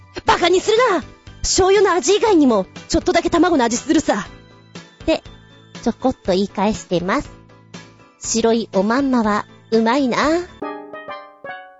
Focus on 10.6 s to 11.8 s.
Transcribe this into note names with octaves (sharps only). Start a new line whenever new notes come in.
D4 G4 G#4 D#5 G#5
D#5
D5 G5 C6
C#5 F#5